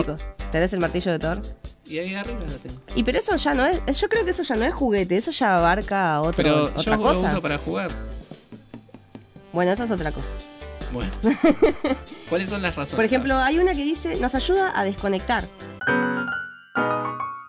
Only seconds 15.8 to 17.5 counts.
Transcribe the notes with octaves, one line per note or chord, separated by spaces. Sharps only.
F#6
C#3 F#3 B3 G6
F#6
F6
F6
F#6
B2 G#3 B3 D#4 F6
D#6
C#6
C#6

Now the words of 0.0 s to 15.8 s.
chicos. ¿Tenés el martillo de Thor? Y ahí arriba lo tengo. Y pero eso ya no es, yo creo que eso ya no es juguete, eso ya abarca otro, Pero otra yo lo cosa. uso para jugar. Bueno, eso es otra cosa. Bueno. ¿Cuáles son las razones? Por ejemplo, hay una que dice, nos ayuda a desconectar.